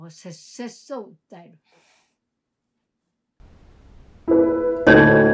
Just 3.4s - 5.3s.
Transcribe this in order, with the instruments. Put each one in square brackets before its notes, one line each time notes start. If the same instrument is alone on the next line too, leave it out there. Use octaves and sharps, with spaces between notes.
[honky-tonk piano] E4 B4
[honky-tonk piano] D2 A2 G#6 [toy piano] D#4 C#5 D#5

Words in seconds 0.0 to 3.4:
もうせっせっと訴える。